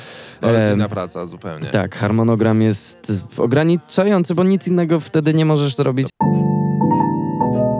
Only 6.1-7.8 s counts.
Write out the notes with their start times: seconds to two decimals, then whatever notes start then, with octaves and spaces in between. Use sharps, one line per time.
6.20 G2 D3 F3 A3 A5
6.80 A2 E3 G3 B3 D4 A5
6.91 A#5
7.00 A5
7.40 C#2 B2 G#3 B3 A5
7.55 D#5